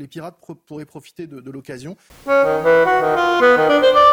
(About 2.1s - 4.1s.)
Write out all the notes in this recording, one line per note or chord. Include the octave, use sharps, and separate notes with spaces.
C#4
D#3
E3
F#4
D#3
F4
B3
D#3
D4
C5
D5